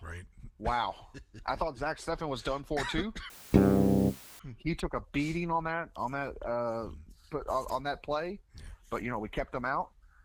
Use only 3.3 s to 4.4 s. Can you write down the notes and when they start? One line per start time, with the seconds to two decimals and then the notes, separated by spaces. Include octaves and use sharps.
3.54 C2 G2 C#3